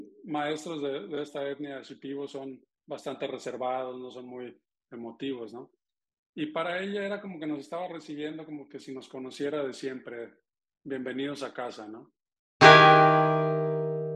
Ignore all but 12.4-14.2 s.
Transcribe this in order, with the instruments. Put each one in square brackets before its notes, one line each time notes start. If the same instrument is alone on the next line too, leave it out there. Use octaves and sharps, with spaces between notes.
[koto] D#3 E4 G4 A#4 B4 G#5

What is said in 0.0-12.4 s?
maestros de, de esta etnia Shipibo son bastante reservados, no son muy emotivos, ¿no? Y para ella era como que nos estaba recibiendo como que si nos conociera de siempre, bienvenidos a casa, ¿no?